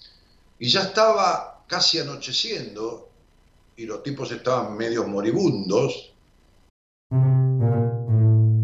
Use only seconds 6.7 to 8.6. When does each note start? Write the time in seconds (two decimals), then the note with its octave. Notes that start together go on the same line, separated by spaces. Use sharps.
7.12 C3
7.60 A#2
8.08 A2